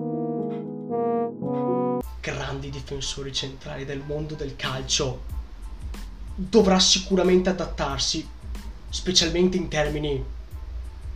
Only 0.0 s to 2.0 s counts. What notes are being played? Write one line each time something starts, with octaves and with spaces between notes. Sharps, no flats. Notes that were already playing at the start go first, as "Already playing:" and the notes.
Already playing: D#3 A#3 B3
E4
G#3
B3
A#2 A#3
A#2
C#3 B3
F#3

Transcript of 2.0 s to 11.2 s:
grandi difensori centrali del mondo del calcio, dovrà sicuramente adattarsi, specialmente in termini